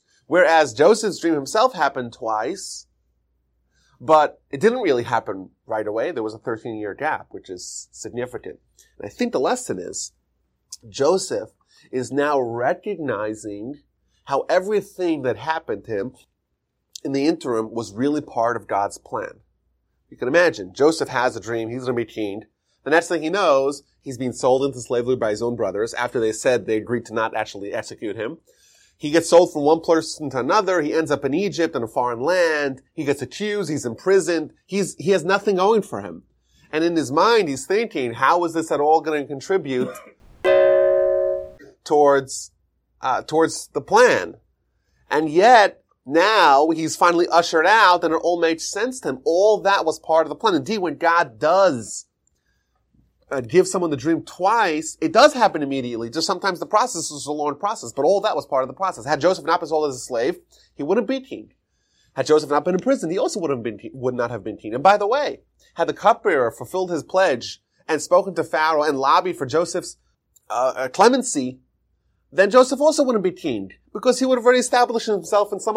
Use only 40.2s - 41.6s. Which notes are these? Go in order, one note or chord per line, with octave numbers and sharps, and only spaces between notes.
F#4 C#5 D#5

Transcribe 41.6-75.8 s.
towards, uh, towards the plan? And yet, now he's finally ushered out and it all makes sense to him. All that was part of the plan. Indeed, when God does uh, give someone the dream twice, it does happen immediately. Just sometimes the process is a long process, but all that was part of the process. Had Joseph not been sold as a slave, he wouldn't be king. Had Joseph not been in prison, he also would have been would not have been king. And by the way, had the cupbearer fulfilled his pledge and spoken to Pharaoh and lobbied for Joseph's uh, uh, clemency, then Joseph also wouldn't be king because he would have already established himself in some